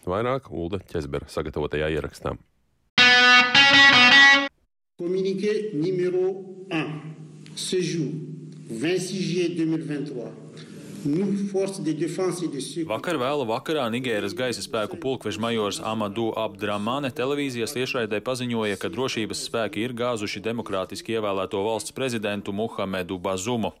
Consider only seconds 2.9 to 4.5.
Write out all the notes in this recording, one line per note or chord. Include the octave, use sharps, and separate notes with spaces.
B3
C#4
C#4
B3
C#4